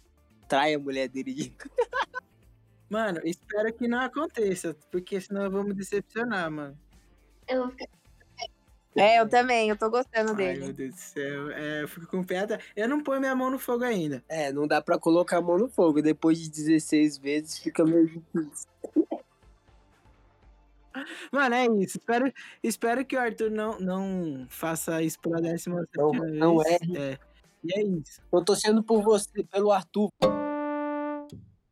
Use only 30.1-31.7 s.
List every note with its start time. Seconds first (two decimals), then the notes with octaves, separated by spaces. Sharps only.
30.22 G#2 D4 C5 C#6